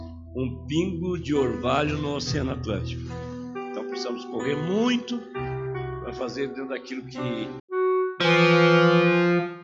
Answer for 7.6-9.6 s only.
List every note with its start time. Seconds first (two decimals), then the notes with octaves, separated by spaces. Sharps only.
7.71 F#4
8.21 E3 F3